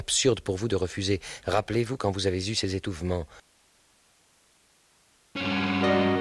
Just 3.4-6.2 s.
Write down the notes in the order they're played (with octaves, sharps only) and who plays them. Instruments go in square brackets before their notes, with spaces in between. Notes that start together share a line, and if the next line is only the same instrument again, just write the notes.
[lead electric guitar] G2 C#4
[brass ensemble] F#4 [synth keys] A#4 D5 D#5